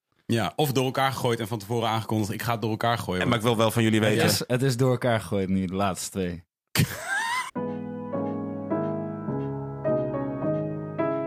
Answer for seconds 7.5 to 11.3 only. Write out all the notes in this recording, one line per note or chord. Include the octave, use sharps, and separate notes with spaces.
G#2 E3 G#3 B3 B4
G#2 E3 A#3 C#4 C#5
G#2 D#3 A#3 E4 E5
C#2 C#3 G#3
C#2 B2 G#3 D#4 D#5
C#4 C#5
G#2 D#3 G#3 D#4 D#5
C#3 G#3 E4 E5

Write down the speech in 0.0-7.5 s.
Ja, of door elkaar gegooid en van tevoren aangekondigd. Ik ga het door elkaar gooien. En, maar ik wil wel van jullie Het weten. is, het is door elkaar gegooid nu, de laatste twee.